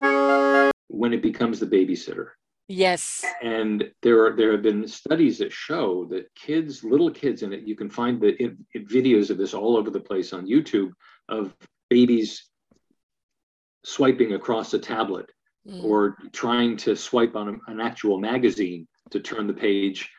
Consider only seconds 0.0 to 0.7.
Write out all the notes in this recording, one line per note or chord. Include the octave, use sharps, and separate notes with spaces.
C#4 G#4 C#5
F5
F5